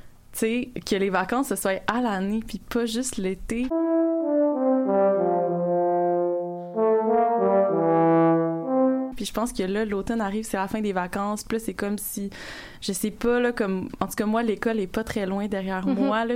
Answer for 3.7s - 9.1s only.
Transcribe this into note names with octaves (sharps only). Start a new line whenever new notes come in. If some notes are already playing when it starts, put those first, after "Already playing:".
Already playing: E4
D4
C4
G3
F3
F3
A3
A#3
G3
E3
C4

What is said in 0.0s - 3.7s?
sais que les vacances ce soit à l'année puis pas juste l'été.